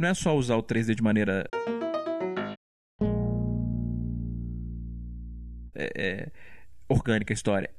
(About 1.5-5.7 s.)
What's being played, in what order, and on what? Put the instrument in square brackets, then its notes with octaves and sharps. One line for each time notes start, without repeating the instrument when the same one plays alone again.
[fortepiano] A#4
A#3
E4
D#5
E4
F#3
G#1
[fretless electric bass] A#1 A#2 G#3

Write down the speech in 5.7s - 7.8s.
É, é orgânica a história.